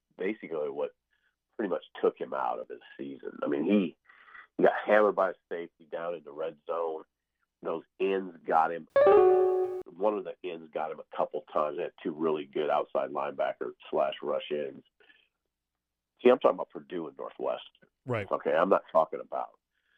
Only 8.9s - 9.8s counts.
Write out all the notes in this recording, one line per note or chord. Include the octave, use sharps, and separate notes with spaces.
C#5
D5
G4
G#4
F#4